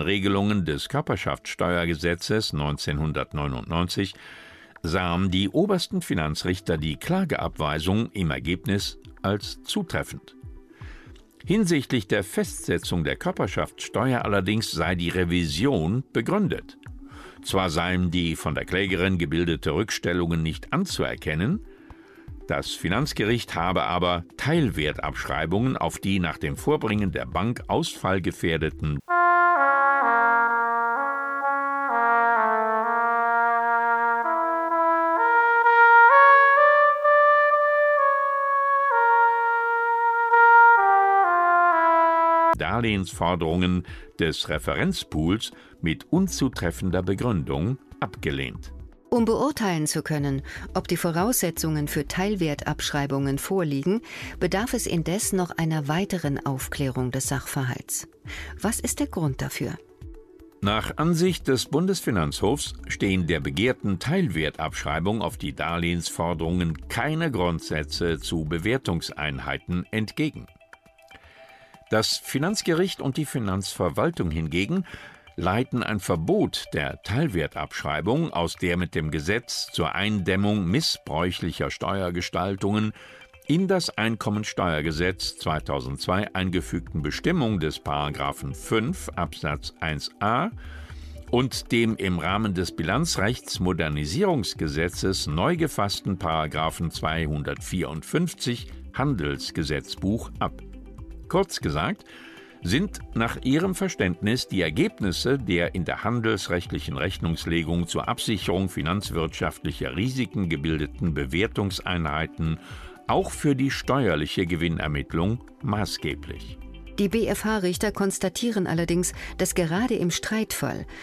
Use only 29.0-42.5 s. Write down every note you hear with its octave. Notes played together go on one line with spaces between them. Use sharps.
F4
C#4
A#3
A#3
C#4
C#4
A#3
A3
A#3
E4
E4
A#4
A#4
C#5
D5
D5
D5
C#5
A#4
A#4
G4
F4
E4